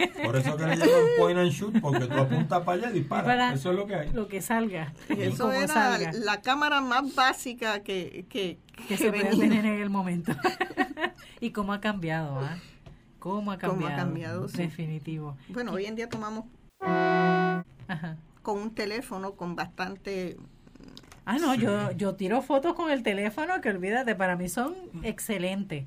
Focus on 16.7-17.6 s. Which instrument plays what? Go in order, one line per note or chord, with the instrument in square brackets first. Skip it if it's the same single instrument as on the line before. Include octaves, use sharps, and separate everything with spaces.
[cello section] F3 E4 [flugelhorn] F#4